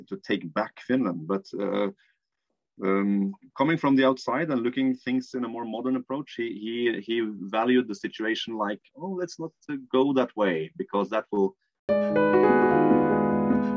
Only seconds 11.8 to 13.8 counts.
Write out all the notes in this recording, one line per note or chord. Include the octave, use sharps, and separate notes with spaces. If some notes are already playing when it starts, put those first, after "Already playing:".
G#3 D5
D#3
B4
D#3 F#4
G#4
B3
F#4
D#3 F4
B3
G#3
G#3
B3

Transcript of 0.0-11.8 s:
to take back Finland. But uh, um, coming from the outside and looking things in a more modern approach, he he he valued the situation like, oh, let's not go that way because that will